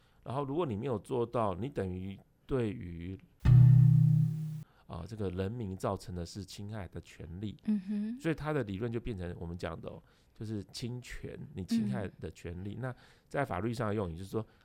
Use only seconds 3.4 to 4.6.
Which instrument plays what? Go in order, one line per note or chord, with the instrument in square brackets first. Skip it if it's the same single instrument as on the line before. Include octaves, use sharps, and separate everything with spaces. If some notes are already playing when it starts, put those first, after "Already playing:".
[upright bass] B2 D#3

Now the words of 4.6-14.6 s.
啊、呃、这个人民造成的是侵害的权利。嗯哼。所以他的理论就变成我们讲的、哦，就是侵权，你侵害的权利。嗯、那在法律上的用语就是说。